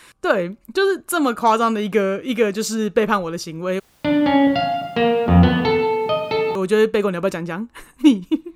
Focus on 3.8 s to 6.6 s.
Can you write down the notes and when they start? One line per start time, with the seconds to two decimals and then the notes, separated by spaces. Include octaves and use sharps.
4.05 D4
4.26 C#4
4.56 F5
4.96 A#3
5.28 F2
5.43 B3
5.65 A4
6.09 D#5
6.31 A4